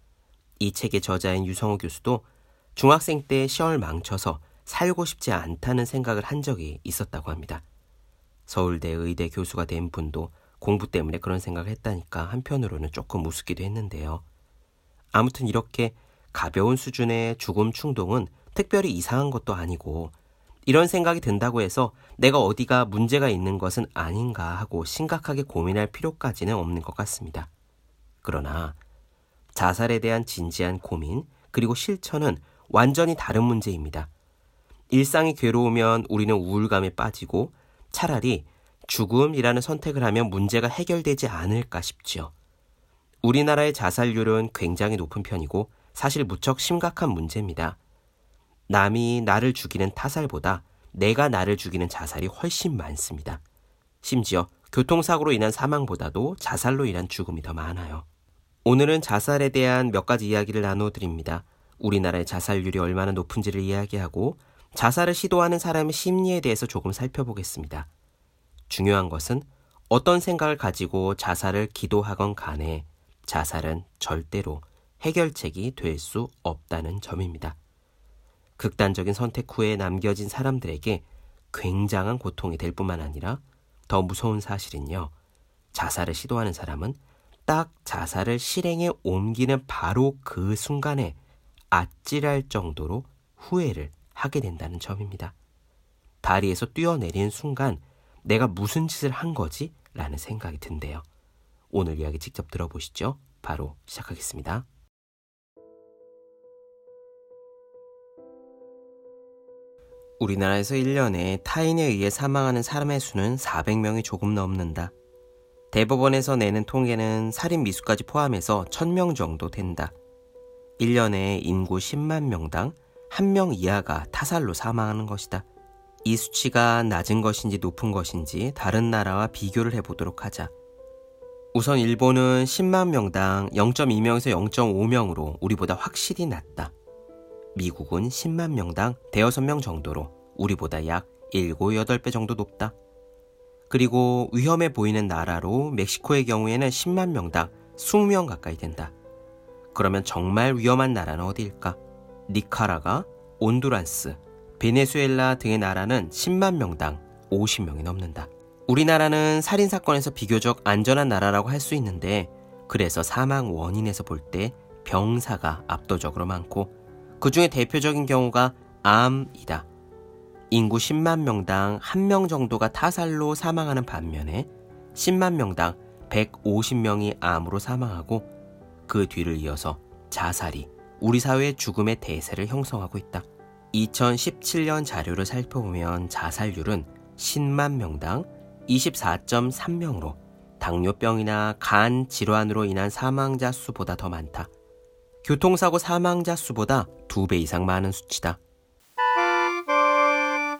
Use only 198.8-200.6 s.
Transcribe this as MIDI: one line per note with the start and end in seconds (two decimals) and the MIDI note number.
198.98 199.47 71
198.98 199.47 81
198.98 199.47 83
199.17 199.59 65
199.17 199.59 77
199.17 199.59 86
199.68 200.53 62
199.68 200.36 72
199.68 200.53 74
199.68 200.36 84
199.68 200.53 86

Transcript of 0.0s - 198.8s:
이 책의 저자인 유성호 교수도 중학생 때 시험을 망쳐서 살고 싶지 않다는 생각을 한 적이 있었다고 합니다. 서울대 의대 교수가 된 분도 공부 때문에 그런 생각을 했다니까 한편으로는 조금 우습기도 했는데요. 아무튼 이렇게 가벼운 수준의 죽음 충동은 특별히 이상한 것도 아니고 이런 생각이 든다고 해서 내가 어디가 문제가 있는 것은 아닌가 하고 심각하게 고민할 필요까지는 없는 것 같습니다. 그러나 자살에 대한 진지한 고민 그리고 실천은 완전히 다른 문제입니다. 일상이 괴로우면 우리는 우울감에 빠지고 차라리 죽음이라는 선택을 하면 문제가 해결되지 않을까 싶지요. 우리나라의 자살률은 굉장히 높은 편이고 사실 무척 심각한 문제입니다. 남이 나를 죽이는 타살보다 내가 나를 죽이는 자살이 훨씬 많습니다. 심지어 교통사고로 인한 사망보다도 자살로 인한 죽음이 더 많아요. 오늘은 자살에 대한 몇 가지 이야기를 나누어 드립니다. 우리나라의 자살률이 얼마나 높은지를 이야기하고 자살을 시도하는 사람의 심리에 대해서 조금 살펴보겠습니다. 중요한 것은 어떤 생각을 가지고 자살을 기도하건 간에 자살은 절대로 해결책이 될수 없다는 점입니다. 극단적인 선택 후에 남겨진 사람들에게 굉장한 고통이 될 뿐만 아니라 더 무서운 사실은요. 자살을 시도하는 사람은 딱 자살을 실행에 옮기는 바로 그 순간에 아찔할 정도로 후회를 하게 된다는 점입니다. 다리에서 뛰어내리는 순간 내가 무슨 짓을 한 거지? 라는 생각이 든대요. 오늘 이야기 직접 들어보시죠. 바로 시작하겠습니다. 우리나라에서 1년에 타인에 의해 사망하는 사람의 수는 400명이 조금 넘는다. 대법원에서 내는 통계는 살인 미수까지 포함해서 1000명 정도 된다. 1년에 인구 10만 명당 1명 이하가 타살로 사망하는 것이다. 이 수치가 낮은 것인지 높은 것인지 다른 나라와 비교를 해보도록 하자. 우선 일본은 10만 명당 0.2명에서 0.5명으로 우리보다 확실히 낮다. 미국은 10만 명당 대여섯 명 정도로 우리보다 약 7, 8배 정도 높다. 그리고 위험해 보이는 나라로 멕시코의 경우에는 10만 명당 20명 가까이 된다. 그러면 정말 위험한 나라는 어디일까? 니카라가, 온두란스, 베네수엘라 등의 나라는 10만 명당 50명이 넘는다. 우리나라는 살인사건에서 비교적 안전한 나라라고 할수 있는데 그래서 사망 원인에서 볼때 병사가 압도적으로 많고 그 중에 대표적인 경우가 암이다. 인구 10만 명당 1명 정도가 타살로 사망하는 반면에 10만 명당 150명이 암으로 사망하고 그 뒤를 이어서 자살이 우리 사회의 죽음의 대세를 형성하고 있다. 2017년 자료를 살펴보면 자살률은 10만 명당 24.3명으로 당뇨병이나 간 질환으로 인한 사망자 수보다 더 많다. 교통사고 사망자 수보다 2배 이상 많은 수치다.